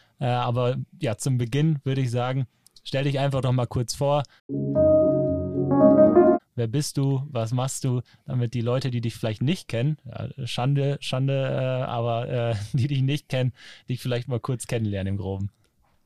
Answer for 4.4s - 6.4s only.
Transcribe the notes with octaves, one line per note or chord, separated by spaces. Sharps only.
C#3 G#3
F#2 D#4
C#3 F#3
F#2
C#3 F#3
C#4
G#2 D#4
D#4
F#3 A#3
F4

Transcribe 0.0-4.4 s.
Äh, aber ja, zum Beginn würde ich sagen, stell dich einfach doch mal kurz vor,